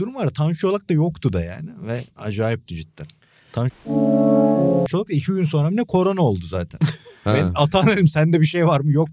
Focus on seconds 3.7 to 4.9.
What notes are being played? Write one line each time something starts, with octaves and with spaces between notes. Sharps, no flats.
D3 A3 C#4
C#3 F3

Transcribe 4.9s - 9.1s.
Çolak da iki gün sonra ne korona oldu zaten. Ben Atan dedim sende bir şey var mı? Yok